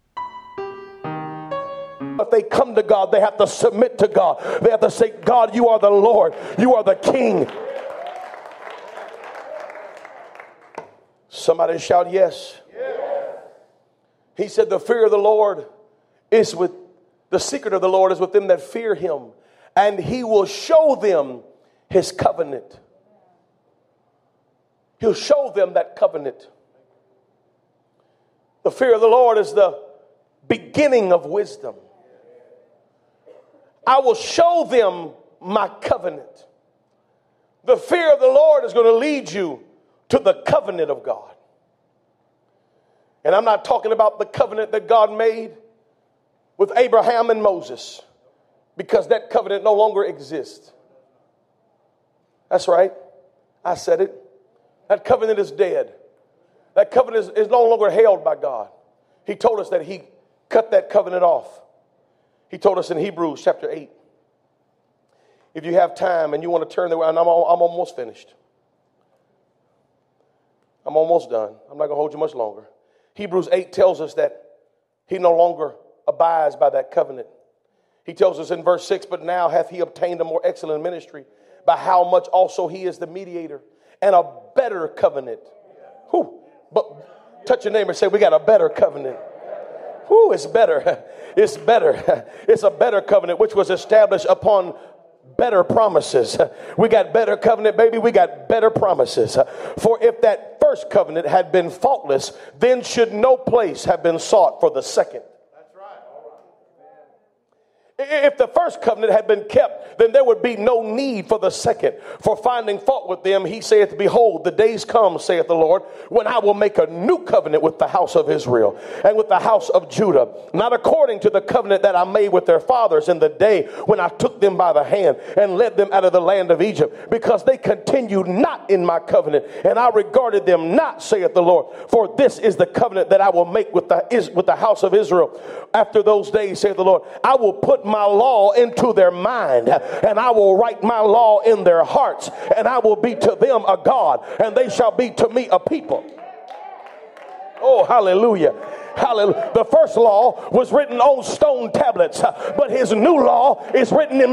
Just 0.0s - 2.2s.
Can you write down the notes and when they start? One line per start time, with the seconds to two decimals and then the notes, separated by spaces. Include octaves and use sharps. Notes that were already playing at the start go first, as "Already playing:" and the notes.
0.17 B5
0.58 G4
1.04 D#3
1.51 C#5
2.00 C#3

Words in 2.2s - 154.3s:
if they come to God, they have to submit to God. They have to say, God, you are the Lord, you are the King. Somebody shout yes. yes. He said, The fear of the Lord is with the secret of the Lord is with them that fear him, and he will show them his covenant. He'll show them that covenant. The fear of the Lord is the beginning of wisdom. I will show them my covenant. The fear of the Lord is going to lead you to the covenant of God. And I'm not talking about the covenant that God made with Abraham and Moses because that covenant no longer exists. That's right. I said it. That covenant is dead. That covenant is, is no longer held by God. He told us that He cut that covenant off. He told us in Hebrews chapter 8. If you have time and you want to turn the way, and I'm, I'm almost finished. I'm almost done. I'm not going to hold you much longer. Hebrews 8 tells us that he no longer abides by that covenant. He tells us in verse 6 But now hath he obtained a more excellent ministry, by how much also he is the mediator, and a better covenant. Whew. But touch your neighbor and say, We got a better covenant. Whew, it's better. It's better. It's a better covenant which was established upon better promises. We got better covenant, baby. We got better promises. For if that first covenant had been faultless, then should no place have been sought for the second. If the first covenant had been kept, then there would be no need for the second. For finding fault with them, he saith, Behold, the days come, saith the Lord, when I will make a new covenant with the house of Israel and with the house of Judah, not according to the covenant that I made with their fathers in the day when I took them by the hand and led them out of the land of Egypt, because they continued not in my covenant, and I regarded them not, saith the Lord. For this is the covenant that I will make with the, with the house of Israel. After those days, saith the Lord, I will put my law into their mind, and I will write my law in their hearts, and I will be to them a God, and they shall be to me a people. Oh, hallelujah. Hallelujah. The first law was written on stone tablets, but his new law is written in